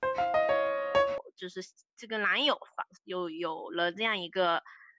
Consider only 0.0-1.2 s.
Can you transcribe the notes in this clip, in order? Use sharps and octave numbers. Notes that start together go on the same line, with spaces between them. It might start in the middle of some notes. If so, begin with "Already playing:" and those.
C5
F5
D#5
C#5
C#5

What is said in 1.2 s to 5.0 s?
就是这个男友发有有了这样一个